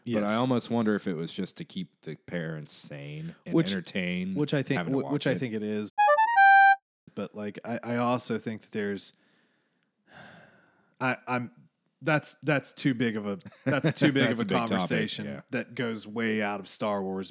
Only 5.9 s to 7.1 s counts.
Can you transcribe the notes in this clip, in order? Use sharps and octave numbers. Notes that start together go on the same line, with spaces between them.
G#5
D5
A5
A#5
G5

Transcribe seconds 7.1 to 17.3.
but like I, I also think that there's I I'm that's that's too big of a that's too big of a, a big topic, conversation yeah. that goes way out of Star Wars,